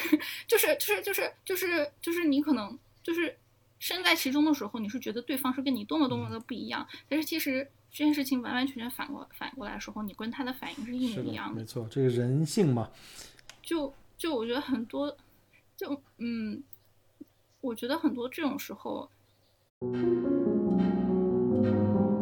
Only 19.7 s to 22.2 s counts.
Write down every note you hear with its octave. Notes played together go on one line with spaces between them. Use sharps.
B2
F4
C#4
G#3
B1
B1
F#3
B2
G#2
G#2
G3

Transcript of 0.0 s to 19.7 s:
就是就是就是就是就是你可能就是身在其中的时候，你是觉得对方是跟你多么多么的不一样，但是其实这件事情完完全全反过反过来的时候，你跟他的反应是一模一样，的没。错，这个人性嘛，就就我觉得很多，就嗯，我觉得很多这种时候，